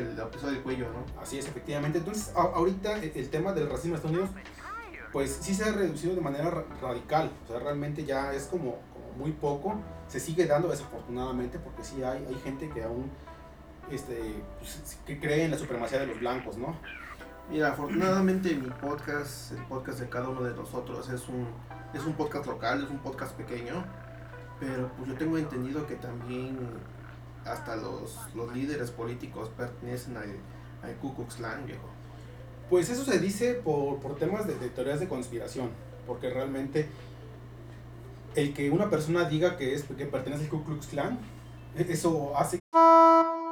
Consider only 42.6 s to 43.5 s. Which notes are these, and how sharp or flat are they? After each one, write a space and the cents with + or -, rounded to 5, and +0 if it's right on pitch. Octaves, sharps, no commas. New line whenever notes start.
E4 -5